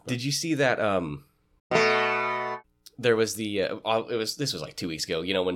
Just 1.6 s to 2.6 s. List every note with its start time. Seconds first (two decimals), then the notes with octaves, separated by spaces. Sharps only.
1.71 B2 A3